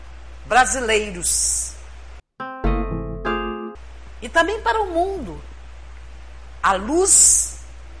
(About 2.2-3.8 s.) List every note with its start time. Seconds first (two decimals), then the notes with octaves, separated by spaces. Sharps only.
2.40 C4
2.64 F#1 A3 A#3 E4 D#5 F5
2.89 G#2 C3 E3
3.25 A3 F4 G#4 C5 F5 D6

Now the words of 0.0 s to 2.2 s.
brasileiros,